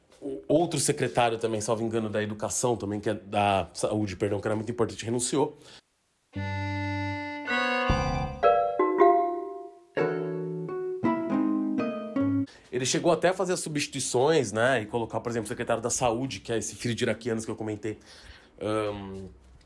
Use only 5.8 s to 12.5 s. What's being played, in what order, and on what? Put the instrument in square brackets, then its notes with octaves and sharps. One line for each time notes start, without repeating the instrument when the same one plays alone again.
[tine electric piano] G2 [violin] D4
[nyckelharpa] B3 C5 [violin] C#5 [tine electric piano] F#6 B6
[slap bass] E1 C#2 [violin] D6
[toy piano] A#4 B4 D5 F5
D#4 F#4
F4 G4 F5
[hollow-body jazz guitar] E3 D4 F#4 A4 A#4 C#5
F#4
B1 A#3 E4 E5 B5
G#3 C4 D#4
A3 A#3 D#5
G#2 C#4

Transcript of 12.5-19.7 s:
Ele chegou até a fazer as substituições, né? E colocar, por exemplo, o secretário da Saúde, que é esse filho de iraquianos que eu comentei, um,